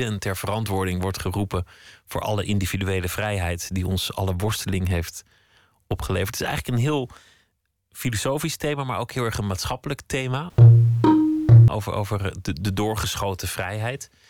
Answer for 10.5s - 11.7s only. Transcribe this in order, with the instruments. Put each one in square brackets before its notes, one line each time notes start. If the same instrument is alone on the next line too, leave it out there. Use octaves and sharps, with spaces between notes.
[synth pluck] A#2
D#4
A#2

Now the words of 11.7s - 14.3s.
Over, over de, doorgeschoten vrijheid.